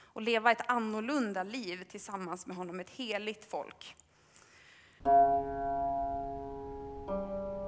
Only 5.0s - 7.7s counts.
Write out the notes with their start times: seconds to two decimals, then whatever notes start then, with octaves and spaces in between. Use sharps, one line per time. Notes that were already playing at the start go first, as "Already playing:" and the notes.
5.05 C#3
7.08 G3